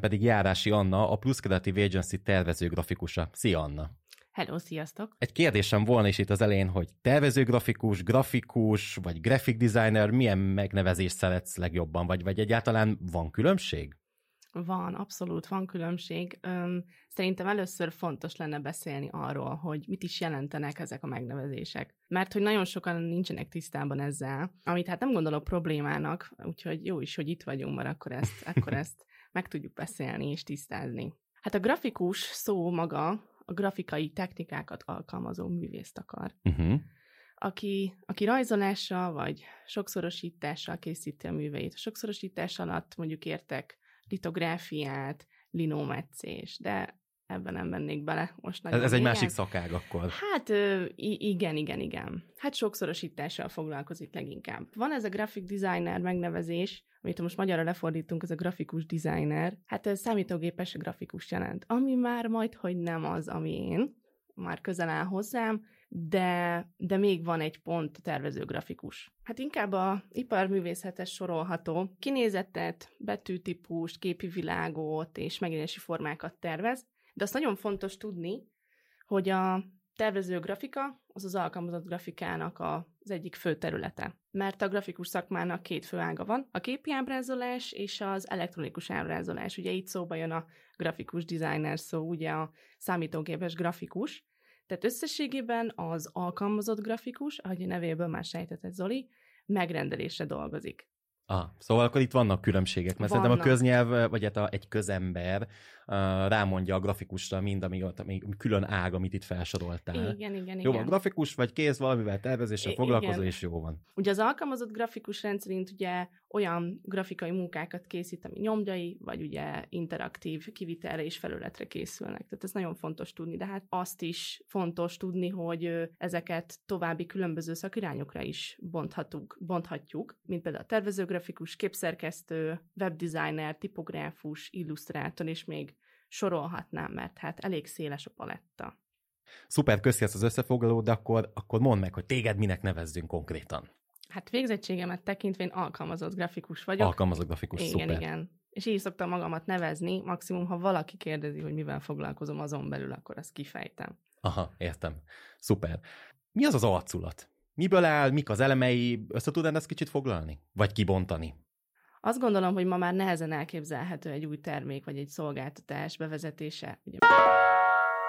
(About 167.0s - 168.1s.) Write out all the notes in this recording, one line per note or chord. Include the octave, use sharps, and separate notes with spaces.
A#4
C#5
E5
F#5